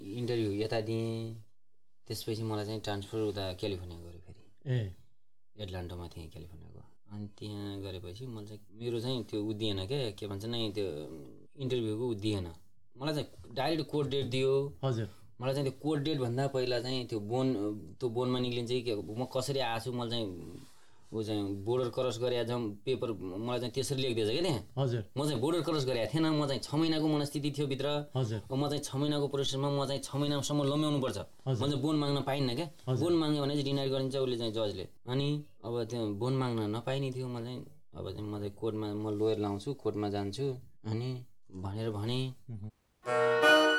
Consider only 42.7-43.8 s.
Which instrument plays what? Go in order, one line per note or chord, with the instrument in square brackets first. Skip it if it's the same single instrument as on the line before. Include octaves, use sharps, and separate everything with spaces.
[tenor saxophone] B2 [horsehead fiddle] F#4 A#4
[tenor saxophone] D#4 [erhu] F#6